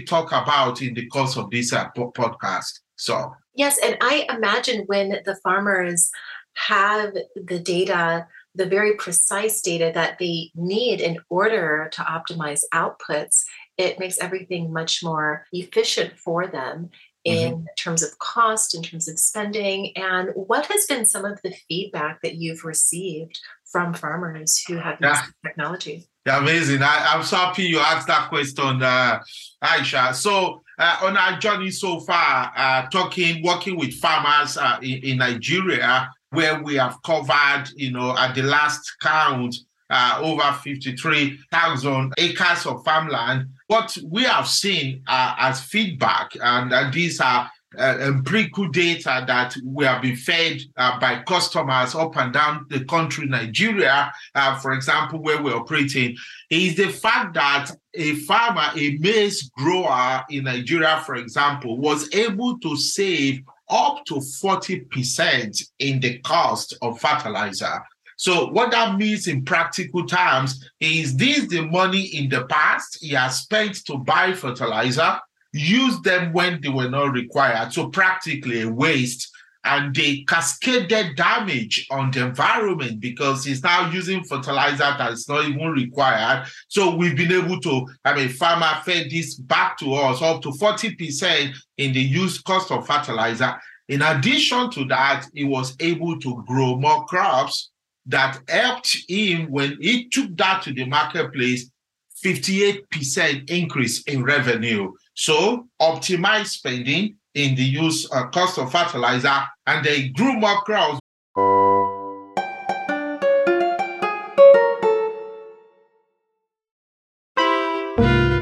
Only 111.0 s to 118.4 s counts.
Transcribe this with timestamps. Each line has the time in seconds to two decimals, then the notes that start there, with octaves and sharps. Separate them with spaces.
111.37 G2 B5
112.37 G5
112.69 G5
112.89 D4
113.22 C#5
113.47 F4
113.60 F5
113.79 G5
114.02 G#4
114.38 C#5
114.54 A#4
114.83 A4
117.37 E4 G4 C5 B5
117.98 C2 G#2 A#3 F4 B4